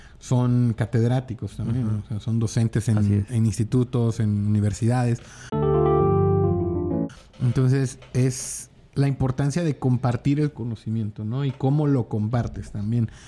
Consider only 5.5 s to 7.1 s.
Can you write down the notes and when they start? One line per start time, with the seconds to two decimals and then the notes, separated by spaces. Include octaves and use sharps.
5.52 D2 D3 A3 A4
5.62 G4
5.74 F4
5.86 G4
5.98 A1 G2 D3 F3
6.44 G1 F2 E3 G3 F4
6.60 E4
6.75 D4
6.91 E3 A3 C#4